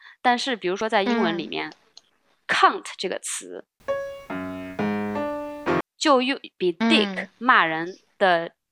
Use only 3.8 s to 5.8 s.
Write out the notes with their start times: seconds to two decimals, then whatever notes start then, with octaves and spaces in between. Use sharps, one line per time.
3.88 C#5
4.30 F#2
4.79 G#2
5.15 D4
5.66 F2 C3 D#3 F3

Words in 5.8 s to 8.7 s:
就用比 dick 骂人的。